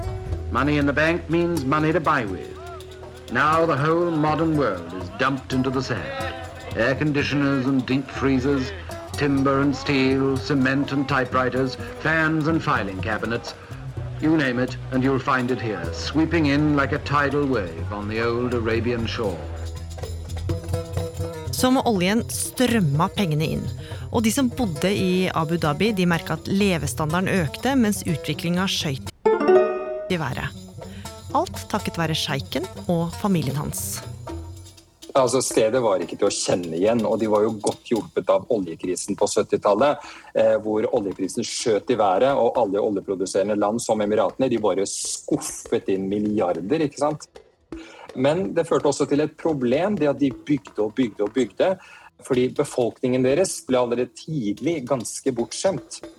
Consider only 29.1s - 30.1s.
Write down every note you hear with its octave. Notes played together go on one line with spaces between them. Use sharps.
A4
F4
D4
F#4
D#5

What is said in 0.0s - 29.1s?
Money in the bank means money to buy with. Now the whole modern world is dumped into the sand. Air conditioners and deep freezers, timber and steel, cement and typewriters, fans and filing cabinets. You name it, and you'll find it here, sweeping in like a tidal wave on the old Arabian shore. Som oljen strømma pengene inn. Og de som bodde i Abu Dhabi, de merka at levestandarden økte, mens utviklinga skøyt